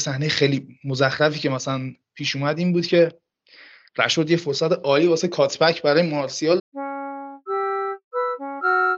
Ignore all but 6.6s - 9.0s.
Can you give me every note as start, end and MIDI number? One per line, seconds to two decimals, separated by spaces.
6.73 7.35 61
7.46 7.91 67
7.46 7.91 88
8.13 8.32 71
8.13 8.32 88
8.38 8.58 61
8.62 8.91 66
8.62 8.91 88
8.62 8.91 89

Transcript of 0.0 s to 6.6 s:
صحنه خیلی مزخرفی که مثلا پیش اومد این بود که رشورد یه فرصت عالی واسه کاتبک برای مارسیال